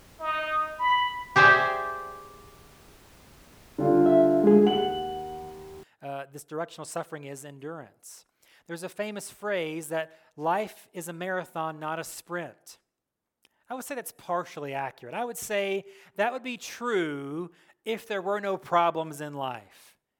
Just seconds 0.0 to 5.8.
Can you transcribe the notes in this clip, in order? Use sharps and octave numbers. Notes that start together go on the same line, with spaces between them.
D#4
B5
G4 G#4 C5 D5 E5
D3 G3 F4
E5
G#3 G#4
D#2 F#5 F#7